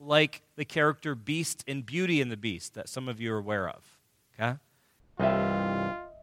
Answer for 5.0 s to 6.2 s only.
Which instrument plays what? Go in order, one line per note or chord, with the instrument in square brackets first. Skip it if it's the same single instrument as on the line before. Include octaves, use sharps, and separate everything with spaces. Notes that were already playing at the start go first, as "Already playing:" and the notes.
[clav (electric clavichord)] C2 [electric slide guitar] G2 E3 G4 [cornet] F4 [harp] D#5 E5